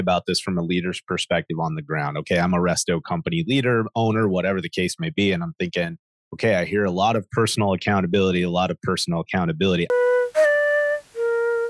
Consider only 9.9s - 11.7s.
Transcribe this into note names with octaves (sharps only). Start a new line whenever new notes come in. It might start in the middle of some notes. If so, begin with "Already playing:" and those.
Already playing: B4
D#5
D5
A#4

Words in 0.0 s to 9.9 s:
about this from a leader's perspective on the ground. Okay, I'm a resto company leader, owner, whatever the case may be. And I'm thinking, okay, I hear a lot of personal accountability, a lot of personal accountability.